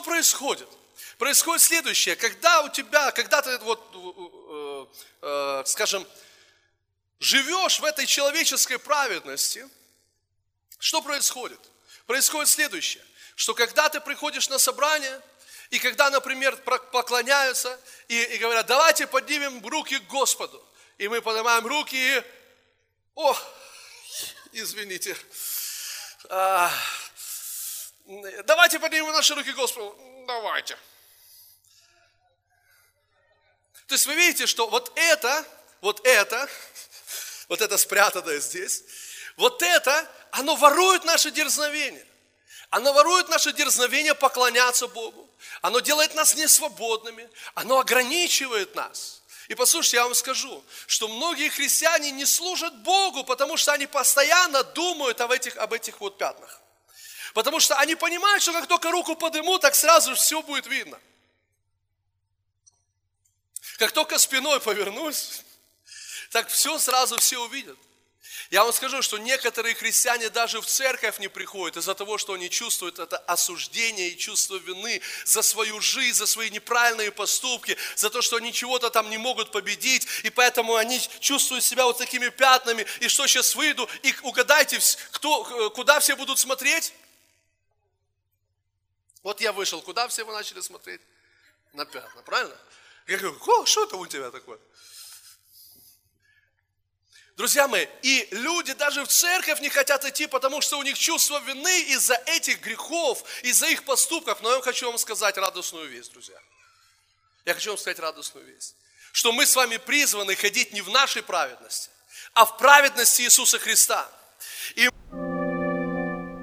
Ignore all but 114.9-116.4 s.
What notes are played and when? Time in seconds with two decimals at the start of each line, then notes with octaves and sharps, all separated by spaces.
115.12 F3 B3 C4 D5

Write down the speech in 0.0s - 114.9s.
происходит? Происходит следующее. Когда у тебя, когда ты вот, э, э, скажем, живешь в этой человеческой праведности, что происходит? Происходит следующее, что когда ты приходишь на собрание, и когда, например, поклоняются и, и говорят, давайте поднимем руки к Господу, и мы поднимаем руки и, о, извините, а, давайте поднимем наши руки к Господу, давайте. То есть вы видите, что вот это, вот это, вот это спрятанное здесь, вот это, оно ворует наше дерзновение. Оно ворует наше дерзновение поклоняться Богу. Оно делает нас несвободными. Оно ограничивает нас. И послушайте, я вам скажу, что многие христиане не служат Богу, потому что они постоянно думают об этих, об этих вот пятнах. Потому что они понимают, что как только руку подыму, так сразу все будет видно. Как только спиной повернусь, так все сразу все увидят. Я вам скажу, что некоторые христиане даже в церковь не приходят из-за того, что они чувствуют это осуждение и чувство вины за свою жизнь, за свои неправильные поступки, за то, что они чего-то там не могут победить, и поэтому они чувствуют себя вот такими пятнами, и что сейчас выйду, и угадайте, кто, куда все будут смотреть? Вот я вышел, куда все вы начали смотреть? На пятна, правильно? Я говорю, что это у тебя такое? Друзья мои, и люди даже в церковь не хотят идти, потому что у них чувство вины из-за этих грехов, из-за их поступков. Но я хочу вам сказать радостную весть, друзья. Я хочу вам сказать радостную весть. Что мы с вами призваны ходить не в нашей праведности, а в праведности Иисуса Христа. И